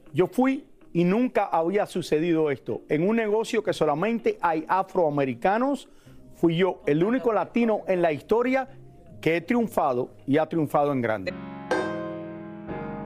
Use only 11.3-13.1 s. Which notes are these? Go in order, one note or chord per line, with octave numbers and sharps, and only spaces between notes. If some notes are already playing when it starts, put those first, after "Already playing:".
Already playing: C#2 C#3 F#3
G#2 E3 G#3 D#4 F#4 C5
F#1 F#2 D#3 G#3 D#4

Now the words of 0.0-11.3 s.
yo fui y nunca había sucedido esto. En un negocio que solamente hay afroamericanos, fui yo el único latino en la historia que he triunfado y ha triunfado en grande.